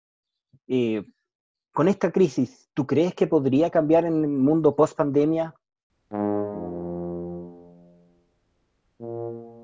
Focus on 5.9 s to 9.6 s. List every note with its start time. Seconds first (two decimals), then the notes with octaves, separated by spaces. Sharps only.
6.12 G#2
6.54 F2
9.01 A#2